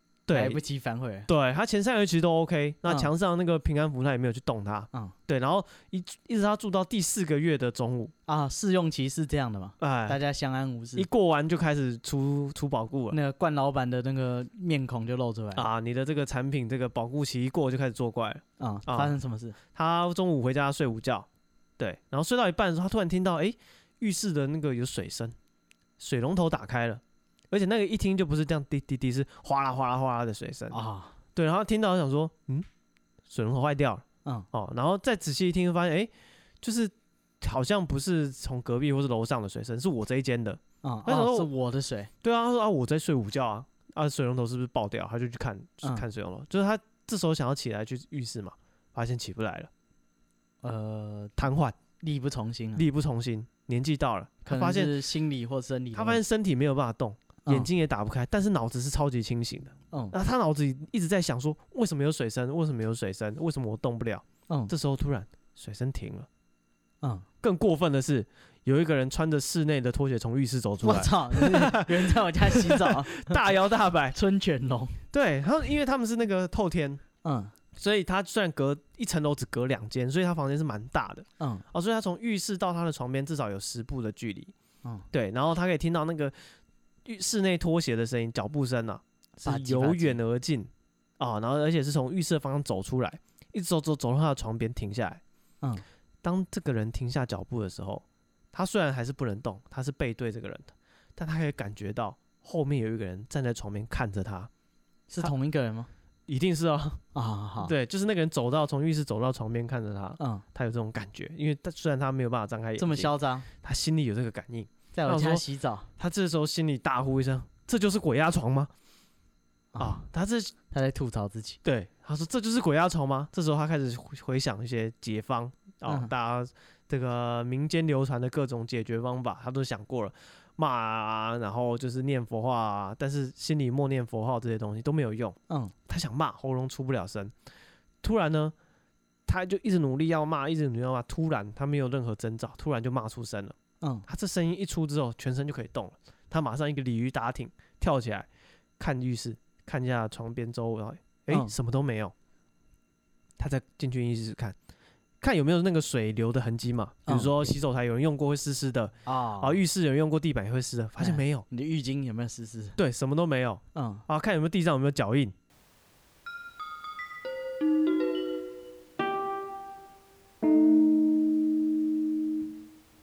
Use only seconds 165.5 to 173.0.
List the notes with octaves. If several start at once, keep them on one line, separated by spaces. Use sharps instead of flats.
F6
D#6
D#6
B6
C5
D#4
F#4
B4
F#7
G4
A3 D#4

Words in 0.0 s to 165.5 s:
对，来不及反悔。对，他前三个月其实都 OK，那墙上那个平安符他也没有去动它。嗯，对，然后一一直他住到第四个月的中午啊，试用期是这样的嘛？哎，大家相安无事。一过完就开始出出保固了，那个冠老板的那个面孔就露出来啊，你的这个产品这个保固期一过就开始作怪了。啊，发生什么事？他中午回家睡午觉，对，然后睡到一半的时候，他突然听到哎，浴室的那个有水声，水龙头打开了。而且那个一听就不是这样滴滴滴，是哗啦哗啦哗啦的水声啊。对，然后听到想说，嗯，水龙头坏掉了。嗯，哦，然后再仔细一听，发现哎，就是好像不是从隔壁或是楼上的水声，是我这一间的。啊，他说是我的水。对啊，他说啊，我在睡午觉啊，啊，水龙头是不是爆掉？他就去看，去看水龙头。就是他这时候想要起来去浴室嘛，发现起不来了。呃，瘫痪，力不从心，力不从心，年纪到了，他发现是心理或生理，他发现身体没有办法动。眼睛也打不开，但是脑子是超级清醒的。嗯，那他脑子里一直在想说，为什么有水声？为什么有水声？为什么我动不了？嗯，这时候突然水声停了。嗯，更过分的是，有一个人穿着室内的拖鞋从浴室走出来。我操！有人在我家洗澡， 大摇大摆， 春卷龙。对，然后因为他们是那个透天，嗯，所以他虽然隔一层楼只隔两间，所以他房间是蛮大的。嗯，哦，所以他从浴室到他的床边至少有十步的距离。嗯，对，然后他可以听到那个。浴室内拖鞋的声音，脚步声啊，是由远而近啊，然后而且是从浴室的方向走出来，一直走走走到他的床边停下来。嗯，当这个人停下脚步的时候，他虽然还是不能动，他是背对这个人的，但他可以感觉到后面有一个人站在床边看着他，是同一个人吗？一定是哦。啊，好，对，就是那个人走到从浴室走到床边看着他，嗯，他有这种感觉，因为他虽然他没有办法张开眼睛，这么嚣张，他心里有这个感应。在我家洗澡，他这时候心里大呼一声：“这就是鬼压床吗？”啊，他这他在吐槽自己。对，他说：“这就是鬼压床吗？”这时候他开始回想一些解方啊，大家这个民间流传的各种解决方法，他都想过了，骂啊，然后就是念佛话啊，但是心里默念佛号这些东西都没有用。嗯，他想骂，喉咙出不了声。突然呢，他就一直努力要骂，一直努力要骂。突然，他没有任何征兆，突然就骂出声了。嗯，他这声音一出之后，全身就可以动了。他马上一个鲤鱼打挺，跳起来，看浴室，看一下床边周围，哎、欸，嗯、什么都没有。他再进去浴室看，看有没有那个水流的痕迹嘛？比如说洗手台有人用过会湿湿的啊，啊，浴室有人用过地板也会湿的，发现没有。你的浴巾有没有湿湿？对，什么都没有。嗯，啊，看有没有地上有没有脚印